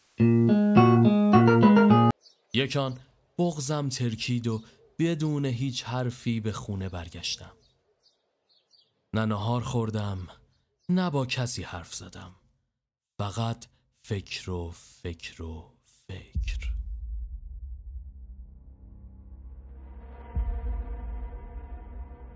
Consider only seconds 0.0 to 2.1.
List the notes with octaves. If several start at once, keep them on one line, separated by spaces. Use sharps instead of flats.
A#2
G#3
A#2 F#4
G#3
A#2 F#4
A#4
G#3 B4
A#4
A#2 G#4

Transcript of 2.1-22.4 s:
یکان بغزم ترکید و بدون هیچ حرفی به خونه برگشتم. نه نهار خوردم نه با کسی حرف زدم. فقط فکر و فکر و فکر.